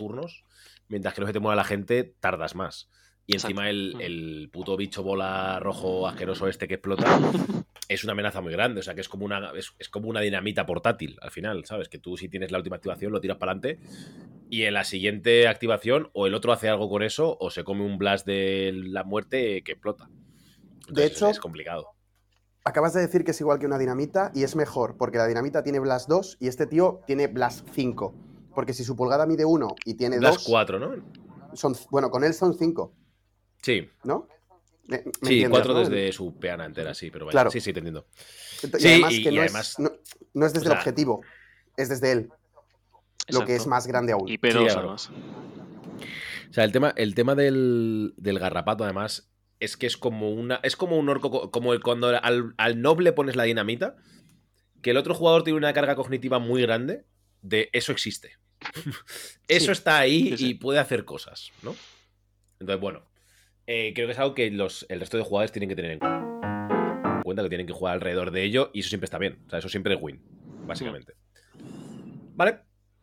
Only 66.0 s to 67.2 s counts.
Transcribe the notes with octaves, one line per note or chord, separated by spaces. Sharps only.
E3 C#4 F#5 E6
A#3
G#2
F3 G3 A3 B3 G#4
C4
G#1 G2 A#2 A3 D6 E6